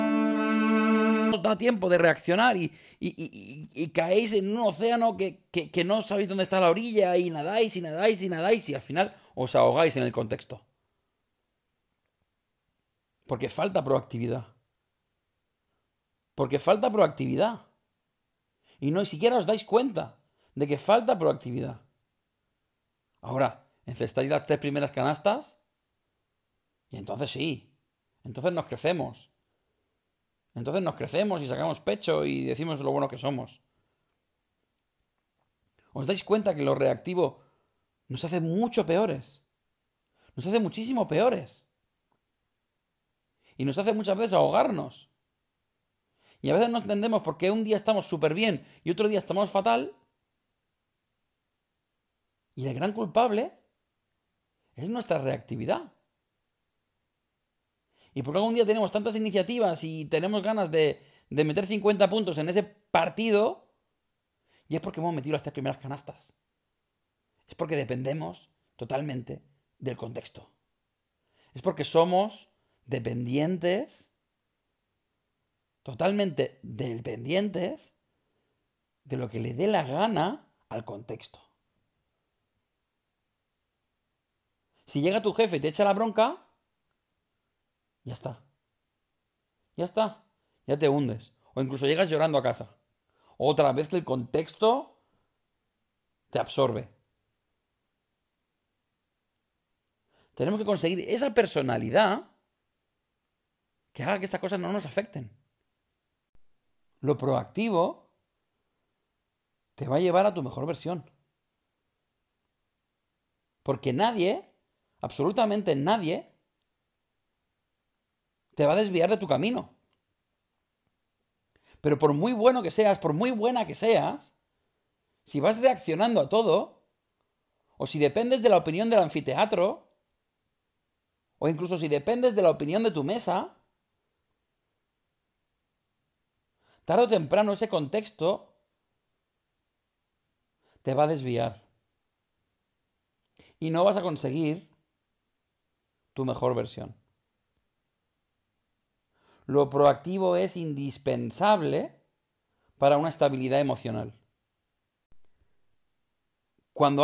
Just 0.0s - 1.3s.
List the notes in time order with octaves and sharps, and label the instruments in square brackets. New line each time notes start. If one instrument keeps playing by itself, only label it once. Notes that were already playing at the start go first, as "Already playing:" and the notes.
Already playing: [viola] A3 [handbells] D4 A4 E5
[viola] A3